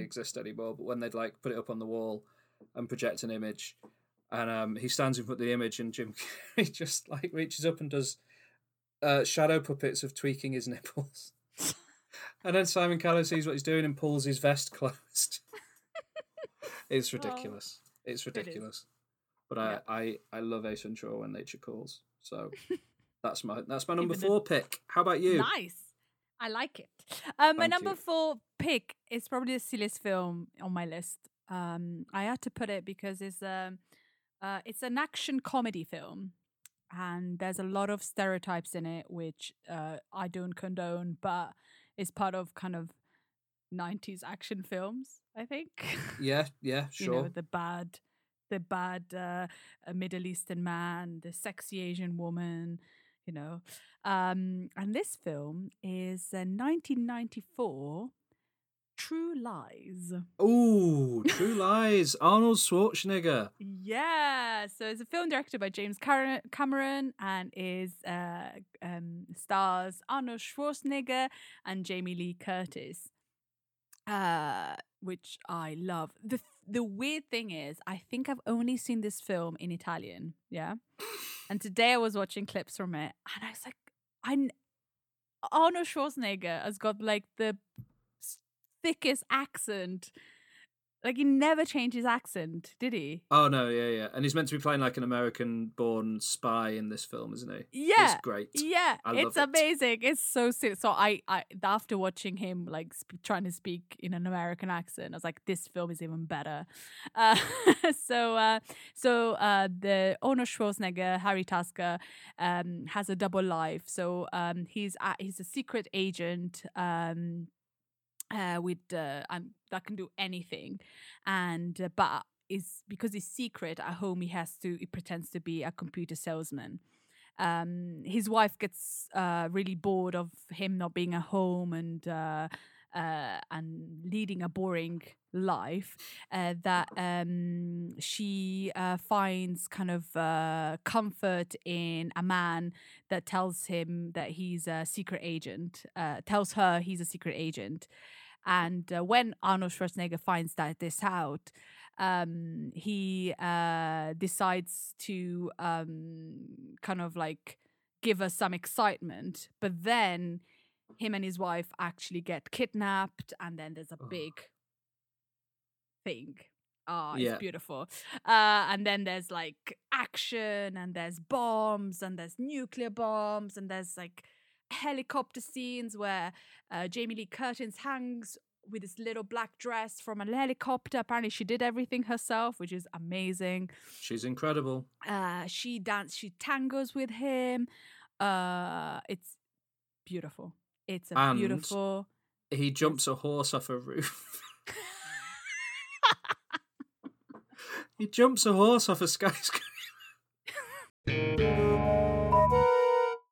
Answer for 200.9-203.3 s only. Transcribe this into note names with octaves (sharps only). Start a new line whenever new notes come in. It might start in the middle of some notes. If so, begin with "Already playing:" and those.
A2 C3 D#3
D2 G2 B2 D3 G#3 A4
G#4
D#5
D#5 B5
A#4 B4 F#5 A#5